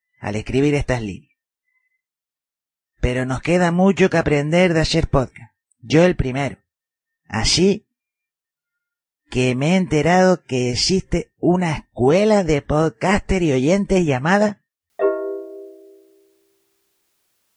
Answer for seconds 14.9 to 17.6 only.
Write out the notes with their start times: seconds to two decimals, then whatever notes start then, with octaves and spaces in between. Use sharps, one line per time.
14.99 E4 G4 B4 D#5 E5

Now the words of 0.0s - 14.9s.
al escribir estas líneas. Pero nos queda mucho que aprender de hacer podcast. Yo el primero. Así que me he enterado que existe una escuela de podcaster y oyentes llamada